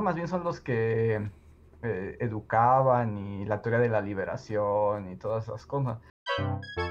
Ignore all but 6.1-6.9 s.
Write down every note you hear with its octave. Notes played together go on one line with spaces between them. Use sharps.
B4 C#5 E5 B5 G6
G2 C3
G#6
F2 A4 C#6 G#6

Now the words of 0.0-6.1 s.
Más bien son los que eh, educaban y la teoría de la liberación y todas esas cosas.